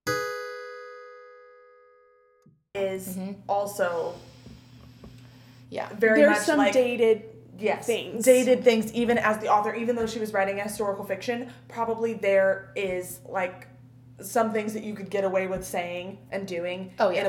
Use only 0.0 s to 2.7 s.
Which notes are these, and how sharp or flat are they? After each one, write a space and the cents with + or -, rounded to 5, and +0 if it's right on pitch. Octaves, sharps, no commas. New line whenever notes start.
G#4 +0 B4 +0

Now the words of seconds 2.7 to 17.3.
is Mhm. also Yeah. very There's much some like dated yes, things. dated things. Even as the author, even though she was writing a historical fiction, probably there is like some things that you could get away with saying and doing Oh, yeah, in a